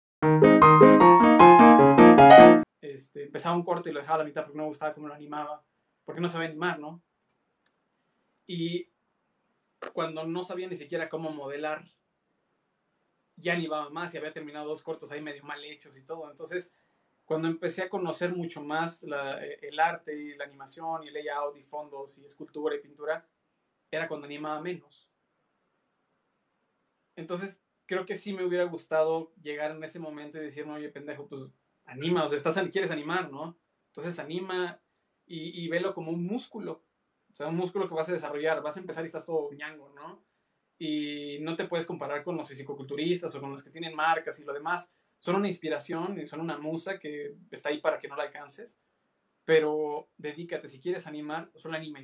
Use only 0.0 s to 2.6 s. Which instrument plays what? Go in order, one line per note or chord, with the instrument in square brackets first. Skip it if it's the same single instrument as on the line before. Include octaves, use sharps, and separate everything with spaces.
[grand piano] D#3
G#3 C4 D#4
D#3 C6 D#6
G#3 C4 D#4
F3 A#5 C#6
A#3 D#4
F3 G#5 C6
A#3 D#4
C#3
F3 A#3 D#4
C#3 F5 G#5
D#5 F#5
F3 A#3 D#4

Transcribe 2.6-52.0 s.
Este, empezaba un corto y lo dejaba a la mitad porque no me gustaba cómo lo animaba, porque no sabía animar, ¿no? Y cuando no sabía ni siquiera cómo modelar, ya animaba más y había terminado dos cortos ahí medio mal hechos y todo. Entonces, cuando empecé a conocer mucho más eh, el arte y la animación y layout y fondos y escultura y pintura, era cuando animaba menos. Entonces, creo que sí me hubiera gustado llegar en ese momento y decirme, oye, pendejo, pues anima, o sea, estás, quieres animar, ¿no? Entonces anima y, y velo como un músculo. O sea, un músculo que vas a desarrollar, vas a empezar y estás todo ñango, ¿no? Y no te puedes comparar con los fisicoculturistas o con los que tienen marcas y lo demás, son una inspiración y son una musa que está ahí para que no la alcances. Pero dedícate, si quieres animar, solo anima y